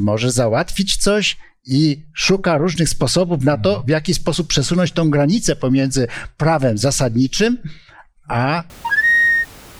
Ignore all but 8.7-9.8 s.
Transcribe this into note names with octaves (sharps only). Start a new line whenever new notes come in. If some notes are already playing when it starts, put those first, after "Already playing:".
A#5
G#6
A6
A#6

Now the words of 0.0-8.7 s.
może załatwić coś i szuka różnych sposobów na to, w jaki sposób przesunąć tą granicę pomiędzy prawem zasadniczym, a